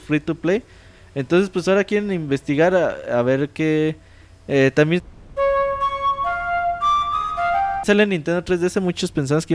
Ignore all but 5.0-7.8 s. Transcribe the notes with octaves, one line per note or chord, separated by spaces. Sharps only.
C#5
C#6
F5
D6
D#6
F5
G5